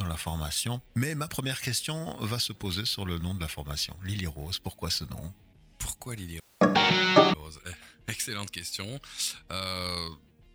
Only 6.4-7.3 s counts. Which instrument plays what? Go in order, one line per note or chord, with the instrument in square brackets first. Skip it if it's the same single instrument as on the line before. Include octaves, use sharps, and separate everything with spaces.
[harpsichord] G2 C#5
[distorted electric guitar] F#4 A#4 [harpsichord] G5
[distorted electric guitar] F#3
[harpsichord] D4 D#4 G4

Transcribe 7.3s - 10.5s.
Rose? Eh, Excellente question. Euh,